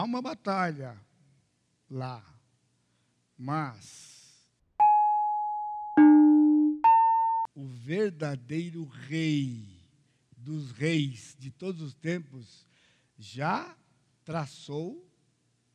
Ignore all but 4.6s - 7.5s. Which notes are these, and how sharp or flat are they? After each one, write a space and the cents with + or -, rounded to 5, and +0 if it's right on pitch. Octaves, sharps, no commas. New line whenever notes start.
G#5 +20
D4 +45
A5 +45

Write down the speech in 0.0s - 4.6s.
uma batalha lá, mas